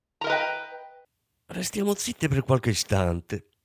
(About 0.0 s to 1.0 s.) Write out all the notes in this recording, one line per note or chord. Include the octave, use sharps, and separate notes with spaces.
A#4 B4 D#5 G5 A#5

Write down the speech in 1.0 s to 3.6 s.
Restiamo zitte per qualche istante.